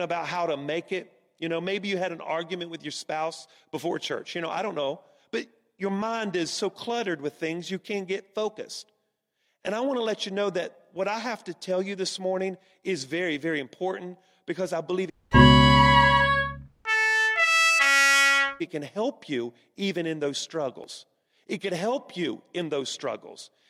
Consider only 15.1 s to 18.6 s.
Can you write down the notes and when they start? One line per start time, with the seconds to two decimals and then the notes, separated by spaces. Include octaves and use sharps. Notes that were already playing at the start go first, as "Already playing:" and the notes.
15.34 C#2 B2 C#5 B5
16.88 A4
17.37 E5
17.80 C#4